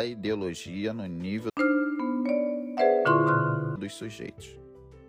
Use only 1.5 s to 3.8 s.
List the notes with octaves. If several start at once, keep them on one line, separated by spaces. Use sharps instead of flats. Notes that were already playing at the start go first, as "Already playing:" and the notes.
D4 D#4 C5 F6
B3
C#5 D5
G#4 B4 C5 D5 E5 F#5
A#2 D3 E4 F4 C6 C#6
B2 C6 F6 F#6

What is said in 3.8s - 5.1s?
dos sujeitos.